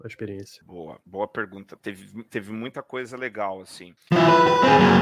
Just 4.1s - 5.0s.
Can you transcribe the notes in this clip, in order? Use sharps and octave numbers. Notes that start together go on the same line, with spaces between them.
F3 E4
B4
B4
C4 G#4
F#3 A#3